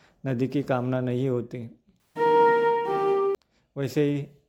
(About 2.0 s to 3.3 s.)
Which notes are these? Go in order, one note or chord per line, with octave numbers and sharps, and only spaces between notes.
A#4
G4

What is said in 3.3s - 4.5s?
वैसे ही